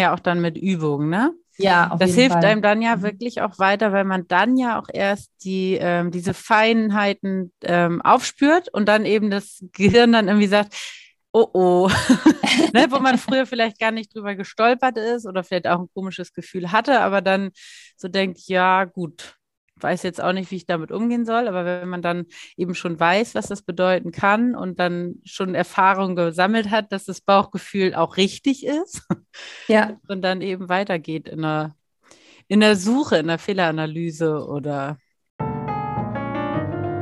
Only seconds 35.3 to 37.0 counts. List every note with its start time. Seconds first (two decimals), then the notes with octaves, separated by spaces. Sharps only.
35.40 E1 D#2 D3 G3 A4
35.68 G#4
35.96 A#1 A#2 F3 G#3
36.15 C#4
36.35 D4
36.53 G#1 G2 D3 D#4
36.72 F4
36.84 F4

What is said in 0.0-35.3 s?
ja auch dann mit Übungen, ne? Ja, das hilft Fall. einem dann ja mhm. wirklich auch weiter, weil man dann ja auch erst die ähm, diese Feinheiten ähm, aufspürt und dann eben das Gehirn dann irgendwie sagt, oh oh, ne, wo man früher vielleicht gar nicht drüber gestolpert ist oder vielleicht auch ein komisches Gefühl hatte, aber dann so denkt, ja gut, weiß jetzt auch nicht, wie ich damit umgehen soll, aber wenn man dann eben schon weiß, was das bedeuten kann und dann schon Erfahrung gesammelt hat, dass das Bauchgefühl auch richtig ist ja. und dann eben weitergeht in der, in der Suche, in der Fehleranalyse oder